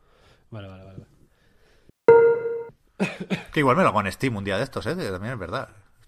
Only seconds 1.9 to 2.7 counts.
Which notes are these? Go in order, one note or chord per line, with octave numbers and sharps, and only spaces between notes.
A#4